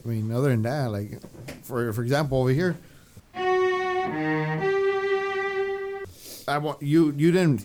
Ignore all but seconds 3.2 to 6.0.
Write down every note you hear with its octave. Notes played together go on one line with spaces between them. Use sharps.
F#4
D#3
G4